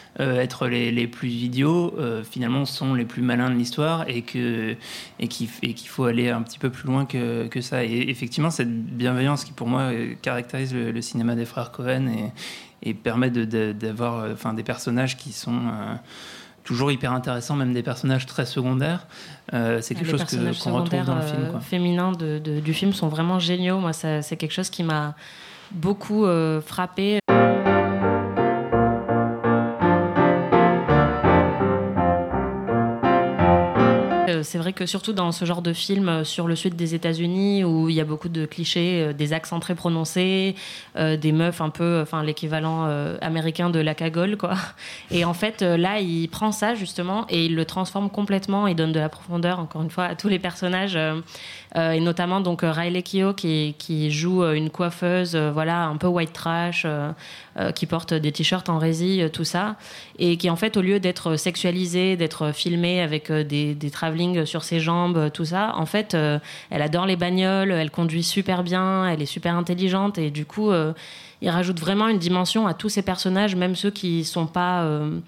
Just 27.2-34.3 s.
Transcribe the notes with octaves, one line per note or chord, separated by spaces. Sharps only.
A#2 G3 C4 F4
G2 G3 D4 F4
G2 G3 A#3
C3 A#3 F4
C2 A#2 A#3 F4
A#2 A#3 D4 F4
A#2 A#3 D4
G2 F3 D4 F4
C3 F3 D4
C3 F3 A#3 F4
D2 D3 A#3 D4
F2 C3 F3 A#3 D4
G2 G3 C4
F2 F3 C4 F4
C2 C3 G3
A#2 A#3 F4
C3 G3 C4 F4
F2 F3 C4 F4
A#2 G3 C4
F4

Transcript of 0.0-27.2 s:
euh, être les, les plus idiots euh, finalement sont les plus malins de l'histoire et que et qu'il faut aller un petit peu plus loin que, que ça. Et effectivement cette bienveillance qui pour moi caractérise le, cinéma des frères Cohen et, et permet d'avoir enfin des personnages qui sont toujours hyper intéressants même des personnages très secondaires Euh, c'est quelque les chose que- qu'on retrouve dans le film euh, quoi. féminins de- de- du film sont vraiment géniaux. Moi, ça- c'est quelque chose qui m'a beaucoup euh, frappé.